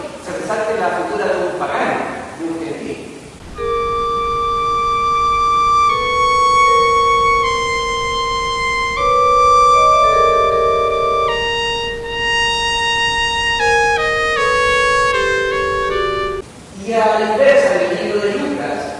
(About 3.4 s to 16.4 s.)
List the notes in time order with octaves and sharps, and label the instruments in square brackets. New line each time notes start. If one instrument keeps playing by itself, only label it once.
[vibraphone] G#4 A#4 [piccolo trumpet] D6
[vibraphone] A4 B4 [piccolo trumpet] C#6
[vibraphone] A#4 C5
[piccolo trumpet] C6
[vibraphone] B4 C#5 [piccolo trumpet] D6
[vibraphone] C#5 D#5
D5 E5
A4
G#4 A#4
G4 A4
[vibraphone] G#4 A#4 [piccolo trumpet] D6
[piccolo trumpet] D6
A#5
A#5
[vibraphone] A#4 C5 [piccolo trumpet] G#5
[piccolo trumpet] D#5
[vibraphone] A4 B4 [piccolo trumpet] C#5
[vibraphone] G4 A4 [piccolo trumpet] C5
[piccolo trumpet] C#5
[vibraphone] G4
[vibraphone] F#4 G#4 [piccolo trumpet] D5